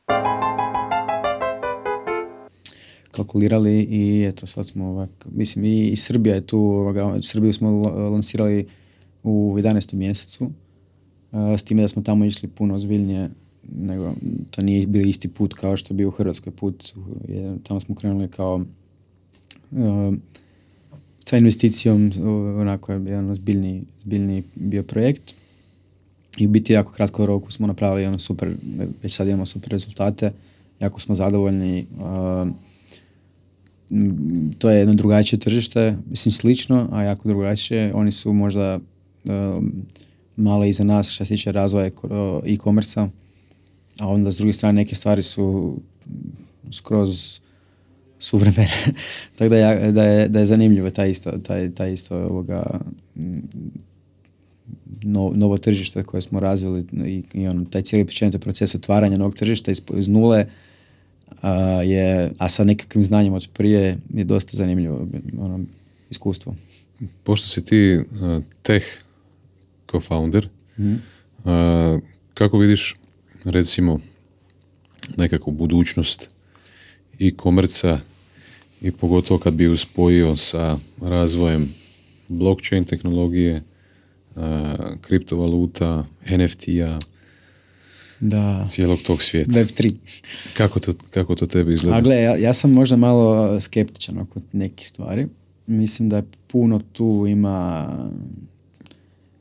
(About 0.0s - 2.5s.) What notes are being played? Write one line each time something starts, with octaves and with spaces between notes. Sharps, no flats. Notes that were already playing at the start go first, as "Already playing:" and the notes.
A2 G#3 C4 D5 F5
G#5 B5
A5 C6
G#5 B5
G#5 B5
F5 A5
E5 G#5
D5 F5
C5 E5
B4 D5
G#4 B4
F4 A4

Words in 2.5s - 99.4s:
kalkulirali i eto sad smo ovak, mislim i, i Srbija je tu, ovoga, Srbiju smo la- lansirali u 11. mjesecu, a, s time da smo tamo išli puno ozbiljnije nego to nije bio isti put kao što je bio u Hrvatskoj put, tamo smo krenuli kao a, sa investicijom, onako je jedan ozbiljni, ozbiljni bio projekt i u biti jako kratko roku smo napravili ono super, već sad imamo super rezultate, jako smo zadovoljni. to je jedno drugačije tržište, mislim slično, a jako drugačije. Oni su možda um, malo iza nas što se tiče razvoja eko- e-commerce a onda s druge strane neke stvari su skroz suvremene. Tako da, ja- da, je, da je zanimljivo taj isto, taj, taj isto ovoga, m, no- novo tržište koje smo razvili i, i ono, taj cijeli općenito proces otvaranja novog tržišta iz, iz nule a, je, a sa nekakvim znanjem od prije je dosta zanimljivo ono, iskustvo. Pošto si ti uh, tech co-founder, Mhm. uh, kako vidiš recimo nekakvu budućnost i komerca i pogotovo kad bi ju spojio sa razvojem blockchain tehnologije, uh, kriptovaluta, NFT-a, Da. cijelog tog svijeta. Web3. Kako to, kako to tebi izgleda? A gle, ja, ja sam možda malo skeptičan oko nekih stvari. Mislim da je puno tu ima,